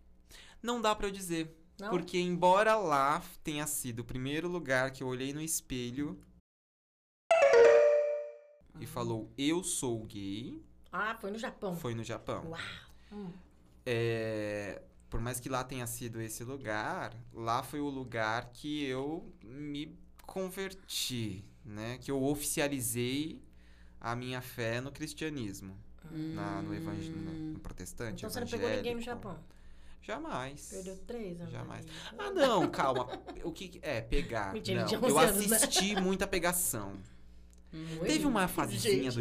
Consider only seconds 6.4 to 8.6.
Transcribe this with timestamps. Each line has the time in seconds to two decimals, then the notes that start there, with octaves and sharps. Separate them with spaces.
7.31 E5
7.42 C#5
7.53 A#4
7.65 D5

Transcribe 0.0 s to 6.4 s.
Não dá pra eu dizer. Não? Porque embora lá tenha sido o primeiro lugar que eu olhei no espelho